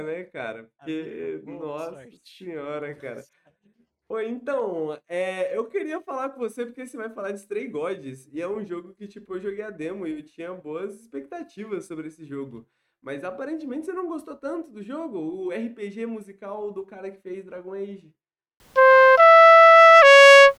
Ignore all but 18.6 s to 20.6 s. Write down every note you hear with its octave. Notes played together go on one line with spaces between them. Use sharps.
C5
E5
C#5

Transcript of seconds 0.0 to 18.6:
né, cara? Porque, boa nossa sorte. senhora, cara. Então, é, eu queria falar com você porque você vai falar de Stray Gods, e é um jogo que, tipo, eu joguei a demo e eu tinha boas expectativas sobre esse jogo. Mas aparentemente você não gostou tanto do jogo, o RPG musical do cara que fez Dragon Age.